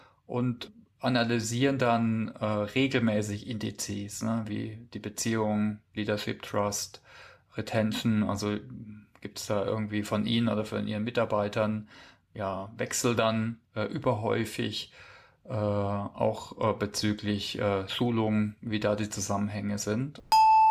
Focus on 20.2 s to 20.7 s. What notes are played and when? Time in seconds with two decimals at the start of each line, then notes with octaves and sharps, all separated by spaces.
20.32 A5